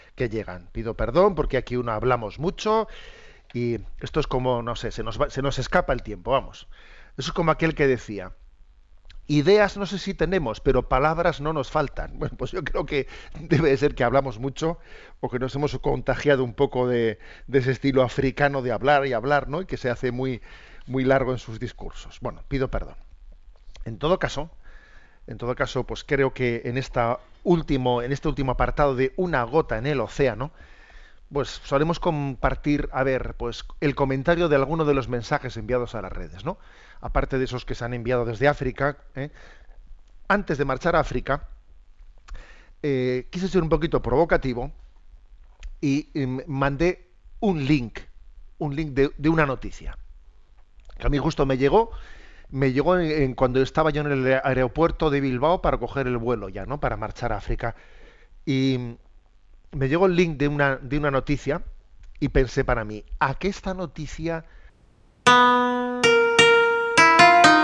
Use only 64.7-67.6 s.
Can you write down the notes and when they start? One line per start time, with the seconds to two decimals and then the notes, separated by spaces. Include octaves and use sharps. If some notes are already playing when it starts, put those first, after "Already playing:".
65.27 B3
66.03 A#4
66.39 A#4
66.97 E4
67.19 F4
67.44 D#4